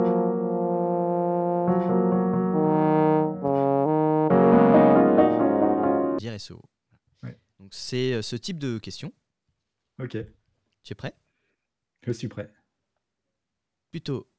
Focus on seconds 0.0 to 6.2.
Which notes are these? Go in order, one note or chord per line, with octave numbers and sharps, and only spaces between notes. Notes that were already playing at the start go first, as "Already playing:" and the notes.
Already playing: F3 F#3 A#3
F3
F#3
F#3 A#3
F#3
F#3
D#3
C#3
D#3
C#3 F#3 A#3
A#3
G#3 B3
B3 D#4
C#4 F4
A#2 D#4 F#4
C#4 F4
G#2
D#4 F#4
G#2
C#4 F4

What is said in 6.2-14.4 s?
dire SO. Donc c'est euh, ce type de question. Ok. Tu es prêt? Je suis prêt. Plutôt